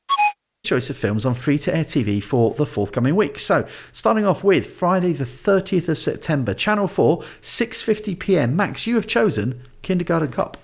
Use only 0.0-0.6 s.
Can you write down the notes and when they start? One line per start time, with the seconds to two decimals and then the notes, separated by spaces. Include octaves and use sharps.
0.09 C#6
0.17 G#5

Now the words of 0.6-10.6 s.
choice of films on free to air TV for the forthcoming week. So, starting off with Friday, the 30th of September, Channel 4, 6:50 p.m. Max, you have chosen Kindergarten Cop.